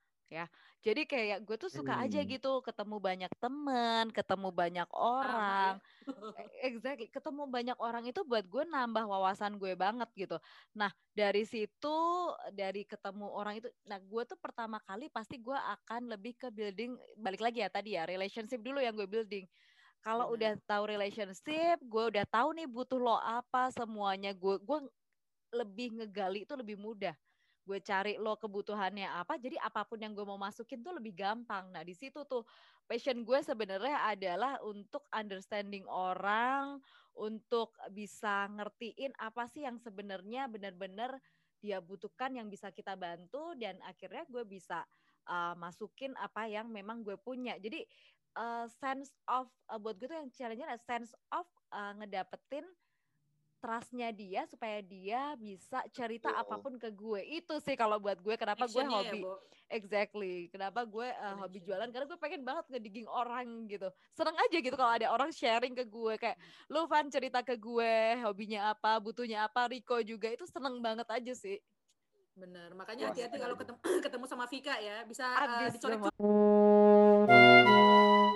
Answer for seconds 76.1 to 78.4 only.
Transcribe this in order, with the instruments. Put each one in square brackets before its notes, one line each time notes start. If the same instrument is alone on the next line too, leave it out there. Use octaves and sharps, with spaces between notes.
[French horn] G#3
[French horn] B2 [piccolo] F5
[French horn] G#3 [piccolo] B5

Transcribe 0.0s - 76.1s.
Ya, jadi kayak gue tuh suka aja Hmm. gitu ketemu banyak temen, ketemu banyak orang. E- Exactly, ketemu banyak orang itu buat gue nambah wawasan gue banget gitu. Nah, dari situ, dari ketemu orang itu, nah gue tuh pertama kali pasti gue akan lebih ke building, balik lagi ya tadi ya, relationship dulu yang gue building. Kalau Benar. udah tahu relationship, gue udah tahu nih butuh lo apa semuanya, gue gue lebih ngegali itu lebih mudah. Gue cari lo kebutuhannya apa, jadi apa pun yang gue mau masukin tuh lebih gampang. Nah, di situ tuh passion gue sebenarnya adalah untuk understanding orang, untuk bisa ngertiin apa sih yang sebenarnya benar-benar dia butuhkan yang bisa kita bantu dan akhirnya gue bisa uh, masukin apa yang memang gue punya. Jadi uh, sense of uh, buat gue tuh yang challenge-nya adalah sense of uh, ngedapetin trustnya dia supaya dia bisa cerita Betul. apa pun ke gue. Itu sih kalau buat gue kenapa gue ya, hobi Bo. exactly. Kenapa gue uh, hobi jualan? Karena gue pengen banget ngedigging orang gitu. Seneng aja gitu kalau ada orang sharing ke gue. Kayak lu Van cerita ke gue hobinya apa butuhnya apa Riko juga. Itu seneng banget aja sih Bener, makanya hati-hati kalau itu. ketemu, ketemu sama Vika ya, bisa Abis dicolek semua.